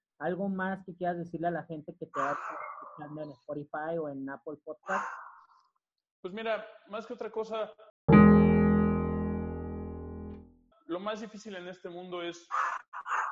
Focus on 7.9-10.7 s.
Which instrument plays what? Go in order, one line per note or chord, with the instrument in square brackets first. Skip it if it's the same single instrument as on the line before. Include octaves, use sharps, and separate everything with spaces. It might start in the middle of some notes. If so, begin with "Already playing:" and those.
[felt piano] E1 G#3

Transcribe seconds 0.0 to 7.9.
¿Algo más que quieras decirle a la gente que te va escuchando en Spotify o en Apple Podcast? Pues mira, más que otra cosa,